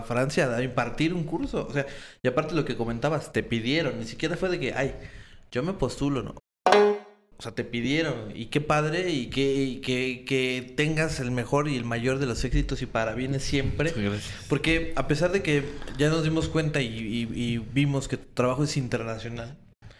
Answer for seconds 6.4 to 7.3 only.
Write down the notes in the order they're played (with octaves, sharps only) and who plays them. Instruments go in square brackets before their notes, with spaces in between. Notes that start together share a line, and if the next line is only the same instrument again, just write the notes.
[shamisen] F#3
G#3